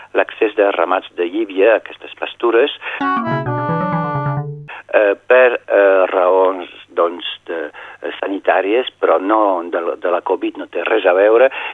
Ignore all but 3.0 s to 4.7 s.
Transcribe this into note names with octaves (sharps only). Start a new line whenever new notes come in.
C#4 F#4
A#3
B2 E4
C#3
B2 D4
C#3
E3
F#3
E3
D3
C#3
C#3
D3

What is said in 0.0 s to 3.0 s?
l'accés de ramats de Llívia a aquestes pastures